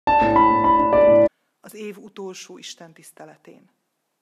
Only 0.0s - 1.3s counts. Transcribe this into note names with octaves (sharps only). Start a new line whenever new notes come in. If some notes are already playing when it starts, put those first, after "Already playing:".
D4 A5
A2
D4 B5
A2
D4 B5
D4
A3 D5
A2